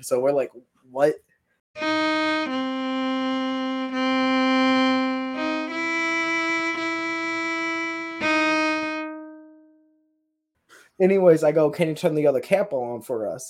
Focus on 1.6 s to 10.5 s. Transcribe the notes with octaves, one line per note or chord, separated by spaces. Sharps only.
D#4
C4
C4
D#4
E4
E4
D#4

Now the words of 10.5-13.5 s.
Anyways, I go, can you turn the other cap on for us?